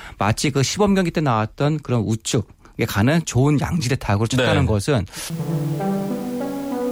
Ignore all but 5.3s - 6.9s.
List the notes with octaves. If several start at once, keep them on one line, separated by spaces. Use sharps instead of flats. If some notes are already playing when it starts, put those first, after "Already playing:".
Already playing: E3
D3
E3
G3
B3
C#4
B3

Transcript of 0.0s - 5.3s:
마치 그 시범 경기 때 나왔던 그런 우측 가는 좋은 양질의 타구를 쳤다는 네. 것은